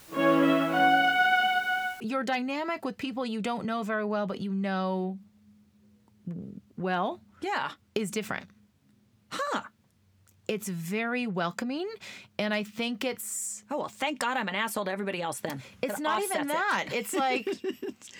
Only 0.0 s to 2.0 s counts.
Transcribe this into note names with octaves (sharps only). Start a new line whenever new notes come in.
E3 C#4 C#5
E5
F#5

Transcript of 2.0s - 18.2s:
Your dynamic with people you don't know very well, but you know well, Yeah. is different. Huh. It's very welcoming, and I think it's Oh well, thank God I'm an asshole to everybody else. Then it's That not even offsets it. that. It's like